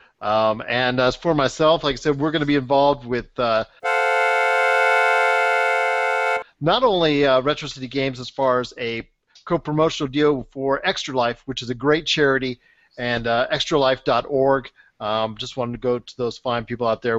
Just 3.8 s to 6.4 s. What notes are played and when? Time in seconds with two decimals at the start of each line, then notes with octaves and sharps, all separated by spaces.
3.84 A4 C5 F5 F#5